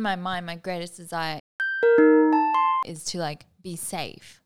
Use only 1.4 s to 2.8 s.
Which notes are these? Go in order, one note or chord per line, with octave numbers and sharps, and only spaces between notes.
G6
A#4
D#4
A5
C6